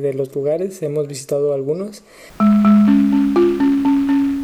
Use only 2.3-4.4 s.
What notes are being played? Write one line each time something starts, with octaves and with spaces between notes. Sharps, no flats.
G#3
G#3
C#4
C#4
F4
C#4
C#4
C#4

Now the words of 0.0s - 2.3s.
de los lugares. Hemos visitado algunos.